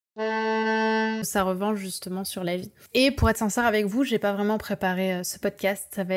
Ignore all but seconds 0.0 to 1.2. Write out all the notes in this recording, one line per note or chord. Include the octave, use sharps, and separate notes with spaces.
A3
A3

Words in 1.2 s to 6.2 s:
sa revanche justement sur la vie. Et pour être sincère avec vous, j'ai pas vraiment préparé euh, ce podcast, ça va